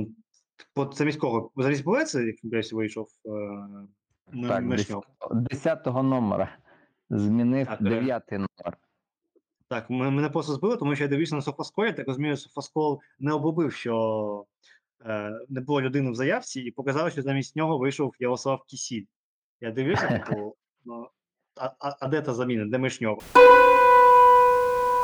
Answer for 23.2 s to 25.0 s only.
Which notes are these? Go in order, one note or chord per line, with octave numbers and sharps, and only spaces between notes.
B4 C5